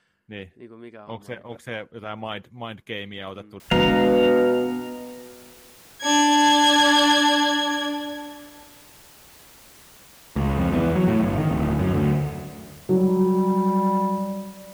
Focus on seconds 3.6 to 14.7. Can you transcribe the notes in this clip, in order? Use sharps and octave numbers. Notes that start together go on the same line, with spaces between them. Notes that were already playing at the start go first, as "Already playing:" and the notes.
B2 G#3 B3 D4 F5 A#5
D4 G#6
C#2
F2
E2
F#3
A2
G1
D#3
D1
F#2
D2
F#3 G3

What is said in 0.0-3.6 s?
niin, niin kuin mikä onko, se, onko se jotain mind, mind gamea otettu,